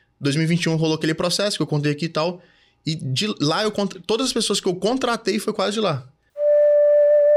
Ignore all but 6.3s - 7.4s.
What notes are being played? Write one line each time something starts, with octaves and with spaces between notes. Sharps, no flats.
D5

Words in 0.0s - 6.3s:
2021 rolou aquele processo que eu contei aqui e tal. E de lá eu todas as pessoas que eu contratei foi quase de lá.